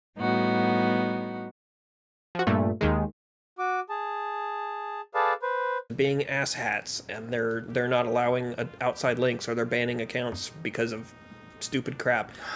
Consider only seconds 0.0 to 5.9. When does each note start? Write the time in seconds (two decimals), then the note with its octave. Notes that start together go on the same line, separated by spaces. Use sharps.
0.19 A2 G3 B3 D#4 F#4
2.35 F3 F#4
2.47 G2 A#2 A3
2.81 D#2 D#3 G#3
3.58 F#4 D6
3.89 G#4 A5
5.15 G#4 A4 B4 D5 F5 A5
5.42 B4 C5